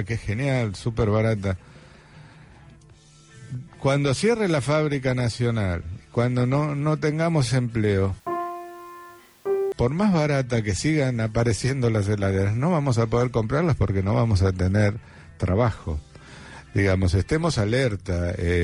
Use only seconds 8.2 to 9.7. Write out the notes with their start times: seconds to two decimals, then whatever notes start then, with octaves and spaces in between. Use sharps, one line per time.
8.26 F4
9.45 G4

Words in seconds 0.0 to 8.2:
que genial, súper barata. Cuando cierre la fábrica nacional, cuando no, no tengamos empleo,